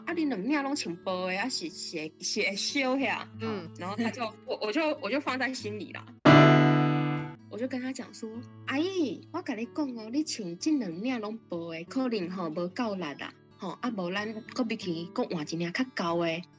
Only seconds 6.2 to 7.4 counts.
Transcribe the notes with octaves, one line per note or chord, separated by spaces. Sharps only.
B2 D3 E4 D5